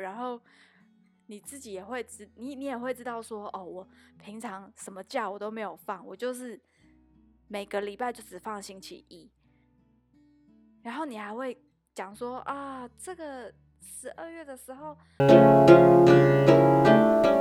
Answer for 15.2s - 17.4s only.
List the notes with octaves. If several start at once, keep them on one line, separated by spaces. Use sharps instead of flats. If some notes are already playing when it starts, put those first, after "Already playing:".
Already playing: C#3
F3 A3 C#4
F3 C#4 F4
C#3 G3 D4
F3 C#4 E4 A#4
A3 D4 G4
G3 C#4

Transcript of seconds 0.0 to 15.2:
然后你自己也会知，你你也会知道说，哦，我平常什么假我都没有放，我就是每个礼拜就只放星期一。然后你还会讲说啊，这个十二月的时候